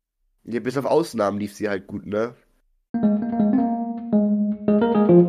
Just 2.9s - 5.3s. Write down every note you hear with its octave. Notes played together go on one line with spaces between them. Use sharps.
A#3
G#3
A#3
A#3
G#3
C4
A#3
G#3
G#3 G#4
A#3 A#4
G#3 G#4
F3 F4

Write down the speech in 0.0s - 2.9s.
Ja, bis auf Ausnahmen lief sie halt gut, ne?